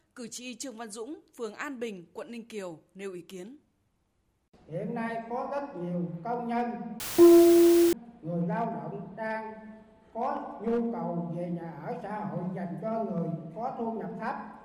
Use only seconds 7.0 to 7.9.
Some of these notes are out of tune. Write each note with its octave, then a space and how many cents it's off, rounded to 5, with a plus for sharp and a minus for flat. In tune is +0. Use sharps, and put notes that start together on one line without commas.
F4 -30 E5 +35